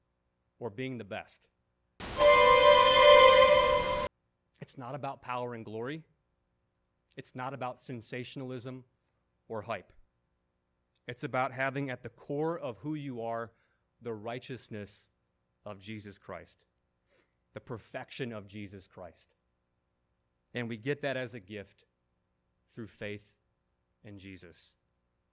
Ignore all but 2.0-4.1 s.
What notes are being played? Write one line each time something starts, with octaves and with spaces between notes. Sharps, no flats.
B4 C5 D5 C6